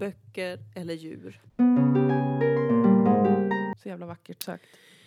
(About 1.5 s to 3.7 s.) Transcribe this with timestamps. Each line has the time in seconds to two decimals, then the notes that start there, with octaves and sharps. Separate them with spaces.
1.59 B3
1.76 C#3
1.95 G4
2.09 G#5
2.41 A#4
2.56 C6
2.69 A#2
2.84 G3
3.05 G#2
3.24 G4
3.51 A#5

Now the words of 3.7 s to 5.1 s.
Så jävla vackert sagt.